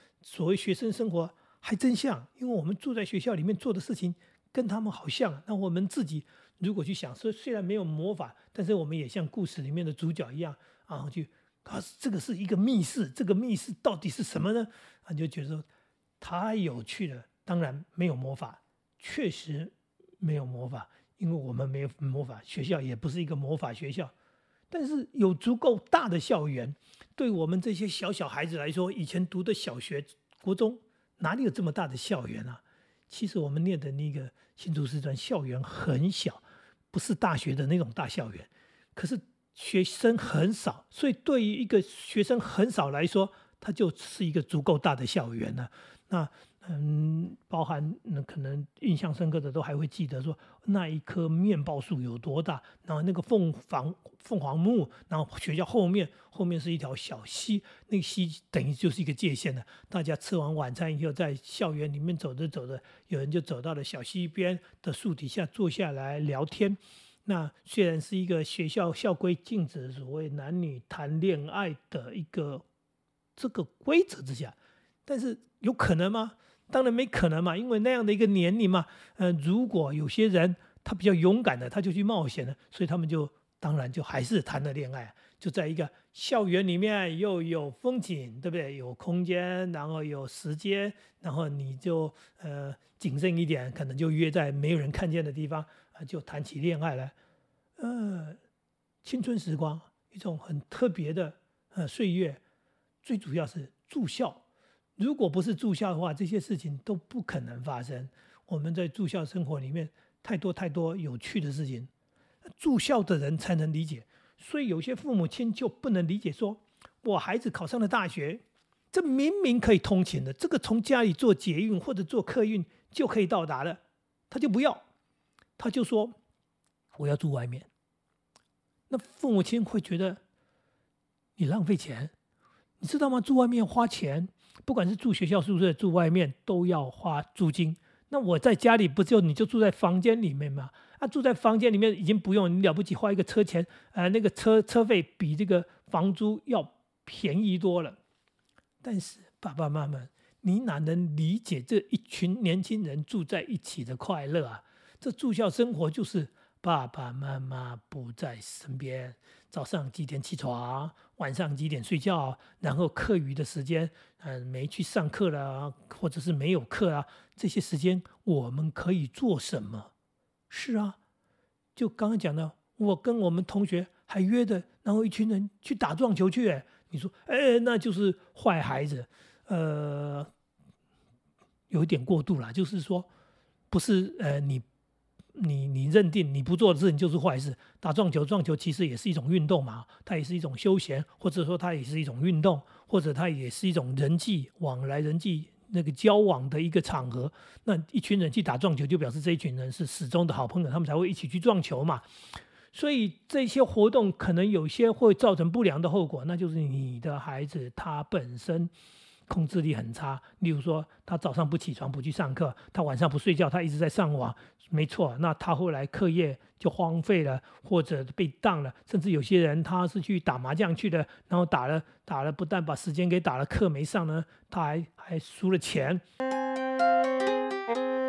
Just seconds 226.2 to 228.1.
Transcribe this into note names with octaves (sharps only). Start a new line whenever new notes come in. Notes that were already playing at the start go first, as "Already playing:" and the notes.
Already playing: C4
G#5
G5
F5
C#5
G4
G#4
G4
A#3
C4 G#4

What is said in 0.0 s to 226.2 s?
所谓学生生活。还真像，因为我们住在学校里面做的事情跟他们好像。那我们自己如果去想，说虽然没有魔法，但是我们也像故事里面的主角一样啊，去啊，这个是一个密室，这个密室到底是什么呢？啊，就觉得太有趣了。当然没有魔法，确实没有魔法，因为我们没有魔法，学校也不是一个魔法学校。但是有足够大的校园，对我们这些小小孩子来说，以前读的小学、国中。哪里有这么大的校园啊？其实我们念的那个新竹师专校园很小，不是大学的那种大校园，可是学生很少，所以对于一个学生很少来说，它就是一个足够大的校园了。那嗯，包含那可能印象深刻的都还会记得说那一棵面包树有多大，然后那个凤凰凤凰木，然后学校后面后面是一条小溪，那个溪等于就是一个界限了。大家吃完晚餐以后，在校园里面走着走着，有人就走到了小溪边的树底下坐下来聊天。那虽然是一个学校校规禁止所谓男女谈恋爱的一个这个规则之下，但是有可能吗？当然没可能嘛，因为那样的一个年龄嘛，呃，如果有些人他比较勇敢的，他就去冒险了，所以他们就当然就还是谈了恋爱，就在一个校园里面又有风景，对不对？有空间，然后有时间，然后你就呃谨慎一点，可能就约在没有人看见的地方啊，就谈起恋爱来，呃，青春时光一种很特别的呃岁月，最主要是住校。如果不是住校的话，这些事情都不可能发生。我们在住校生活里面，太多太多有趣的事情，住校的人才能理解。所以有些父母亲就不能理解，说我孩子考上了大学，这明明可以通勤的，这个从家里坐捷运或者坐客运就可以到达了，他就不要，他就说我要住外面。那父母亲会觉得你浪费钱。你知道吗？住外面花钱，不管是住学校宿舍、住外面，都要花租金。那我在家里不就你就住在房间里面吗？啊，住在房间里面已经不用，你了不起花一个车钱，呃，那个车车费比这个房租要便宜多了。但是爸爸妈妈，你哪能理解这一群年轻人住在一起的快乐啊？这住校生活就是。爸爸妈妈不在身边，早上几点起床，晚上几点睡觉，然后课余的时间，嗯，没去上课了，或者是没有课啊，这些时间我们可以做什么？是啊，就刚刚讲的，我跟我们同学还约的，然后一群人去打撞球去，你说，哎，那就是坏孩子，呃。有点过度了，就是说，不是呃你你你认定你不做的事情就是坏事。打撞球，撞球其实也是一种运动嘛，它也是一种休闲，或者说它也是一种运动，或者它也是一种人际往来、人际那个交往的一个场合。那一群人去打撞球，就表示这一群人是始终的好朋友，他们才会一起去撞球嘛。所以这些活动可能有些会造成不良的后果，那就是你的孩子他本身控制力很差。例如说，他早上不起床不去上课，他晚上不睡觉，他一直在上网，没错。那他后来课业就荒废了，或者被当了，甚至有些人他是去打麻将去的，然后打了打了，不但把时间给打了，课没上呢，他还还输了钱。